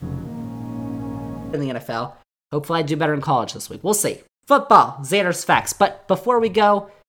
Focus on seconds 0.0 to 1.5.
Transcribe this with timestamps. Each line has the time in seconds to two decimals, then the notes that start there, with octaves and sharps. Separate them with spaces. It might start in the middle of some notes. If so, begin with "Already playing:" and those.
Already playing: F1 F2 C#3 F#3
0.34 A#1 G#2 D#3 A#3 C#4